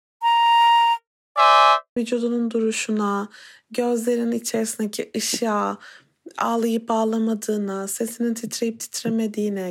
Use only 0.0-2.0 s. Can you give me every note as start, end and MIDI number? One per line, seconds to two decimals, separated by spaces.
0.22 0.93 82
1.37 1.73 72
1.37 1.73 74
1.37 1.73 76
1.37 1.73 80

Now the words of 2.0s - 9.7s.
vücudunun duruşuna, gözlerin içerisindeki ışığa, ağlayıp ağlamadığına, sesinin titreyip titremediğine,